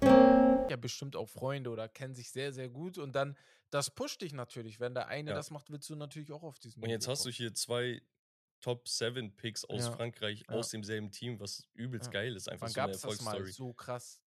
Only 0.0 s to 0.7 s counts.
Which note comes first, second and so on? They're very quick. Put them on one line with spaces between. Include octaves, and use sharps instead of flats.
C#4 C4 A#3